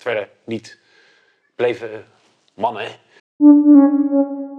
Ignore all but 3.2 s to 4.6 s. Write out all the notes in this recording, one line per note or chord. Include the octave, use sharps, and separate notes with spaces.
D4
D4
C#4
C#4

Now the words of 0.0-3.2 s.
werden niet, bleven mannen.